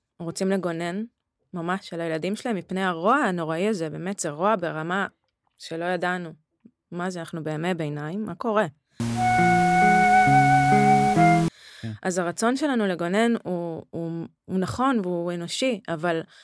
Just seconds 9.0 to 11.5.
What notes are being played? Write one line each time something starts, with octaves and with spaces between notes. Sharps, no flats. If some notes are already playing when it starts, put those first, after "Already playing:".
Already playing: A#2
F#5
F3
G#3
C#3
G#3
E3 F5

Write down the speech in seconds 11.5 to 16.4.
כן. אז הרצון שלנו לגונן הוא, הוא, הוא נכון והוא אנושי, אבל